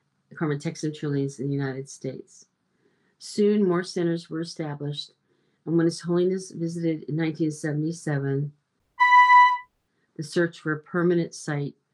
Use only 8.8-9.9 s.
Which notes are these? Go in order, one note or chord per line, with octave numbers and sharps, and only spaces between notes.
B5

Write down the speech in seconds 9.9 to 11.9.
the search for a permanent site